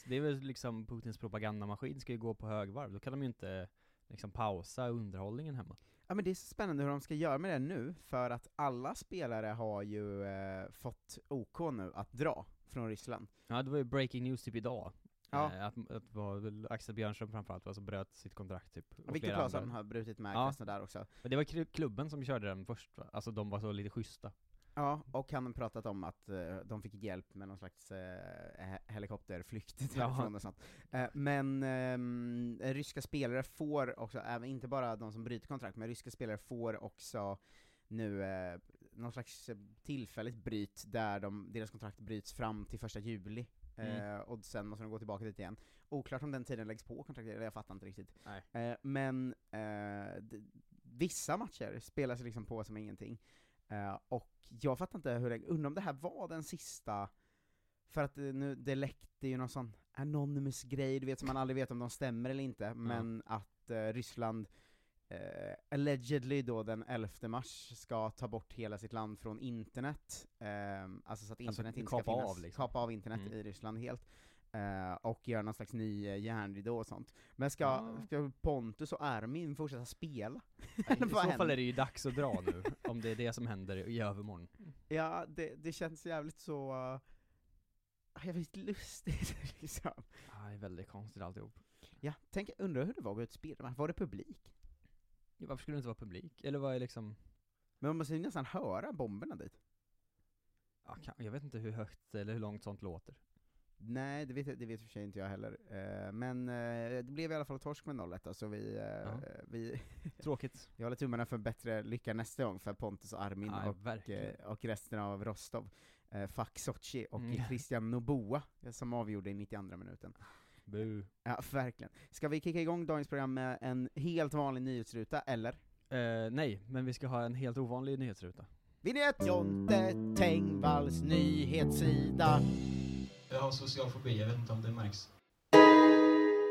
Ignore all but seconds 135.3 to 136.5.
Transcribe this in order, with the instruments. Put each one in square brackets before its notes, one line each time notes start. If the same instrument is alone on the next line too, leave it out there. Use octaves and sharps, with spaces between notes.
[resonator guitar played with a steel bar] D#4 G#4 B4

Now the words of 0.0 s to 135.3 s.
Det är väl liksom Putins propagandamaskin ska ju gå på högvarv, då kan de ju inte liksom pausa underhållningen hemma. Ja men det är så spännande hur de ska göra med det nu, för att alla spelare har ju eh, fått OK nu att dra från Ryssland. Ja, det var ju breaking news typ idag. Ja. Eh, Att, att var Axel Björnström framförallt var som bröt sitt kontrakt typ. och Viktor Claesson har brutit med Ja. Krasnodar också. Men det var kl- klubben som körde den först va? Alltså de var så lite schyssta. Ja, och han har pratat om att eh, de fick hjälp med någon slags he- helikopterflykt därifrån och sånt. Eh, men ehm, ryska spelare får också, även inte bara de som bryter kontrakt, men ryska spelare får också nu eh, någon slags tillfälligt bryt där de, deras kontrakt bryts fram till första juli. Mm. Eh, och sen måste de gå tillbaka dit igen. Oklart om den tiden läggs på kontraktet, jag fattar inte riktigt. Eh, men eh, vissa matcher spelas liksom på som ingenting. Eh, och jag fattar inte hur länge, undrar om det här var den sista, för att eh, nu, det läckte ju någon sån anonymous grej, du vet som man aldrig vet om de stämmer eller inte, men att eh, Ryssland eh, allegedly då den 11 mars ska ta bort hela sitt land från internet, alltså så att Alltså, internet inte ska finnas, av, liksom. kapa av internet Mm. i Ryssland helt, eh, och göra någon slags ny eh, järnridå och sånt. Men ska, Ja. ska Pontus och Armin fortsätta spela? I så vad fall händer? är det ju dags att dra nu, om det är det som händer i övermorgon. Ja, det, det känns jävligt så, uh, jävligt lustigt liksom. Ja, det är väldigt konstigt alltihop. Ja, tänk, undrar hur det var att gå ut och spela, var det publik? Ja, varför skulle det inte vara publik? Eller vad är liksom, Men man måste ju nästan höra bomberna dit. jag vet inte hur högt eller hur långt sånt låter. Nej, det vet, det vet för sig inte jag heller. Eh, men eh, det blev i alla fall torsk med 0-1, så vi, eh, vi, Tråkigt. jag håller tummarna för bättre lycka nästa gång för Pontus Armin Ja, och, eh, och resten av Rostov. Eh, fuck Sochi och Mm. Christian Noboa, som avgjorde i 92 minuten. Bu. Ja, verkligen. Ska vi kicka igång dagens program med en helt vanlig nyhetsruta, eller? Nej, men vi ska ha en helt ovanlig nyhetsruta. Vignett! Jonte Tengvalls nyhetssida. Jag har social fobi, jag vet inte om det märks.